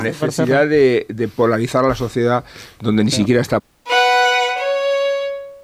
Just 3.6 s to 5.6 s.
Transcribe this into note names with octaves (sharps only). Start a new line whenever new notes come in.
B4 F#5
C#5